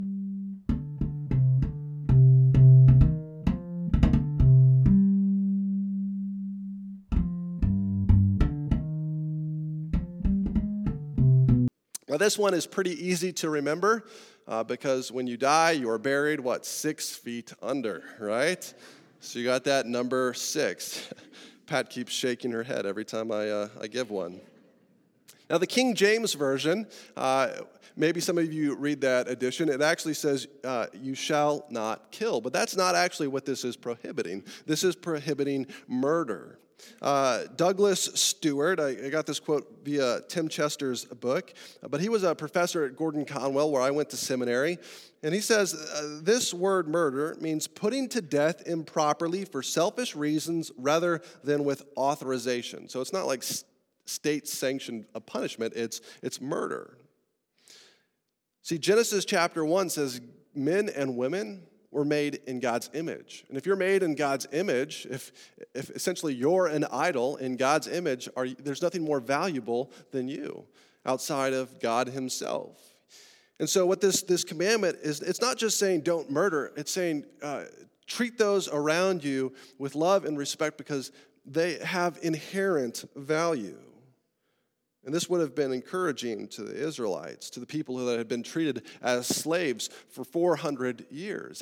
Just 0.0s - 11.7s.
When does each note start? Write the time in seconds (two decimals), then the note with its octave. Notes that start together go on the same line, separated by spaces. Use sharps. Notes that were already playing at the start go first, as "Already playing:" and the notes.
Already playing: G3
0.69 D3
1.01 D3
1.31 C3
1.62 D3
2.09 C3
2.54 C3
2.88 D3
3.01 D#3
3.47 F3
3.93 D3
4.03 D#3
4.13 D3
4.40 C3
4.86 G3
7.12 G3
7.16 F3
7.62 G2
8.09 G2
8.40 D3
8.71 D#3
9.93 F3
10.25 G3
10.46 G3
10.55 G#3
10.86 D3
11.18 C3
11.48 B2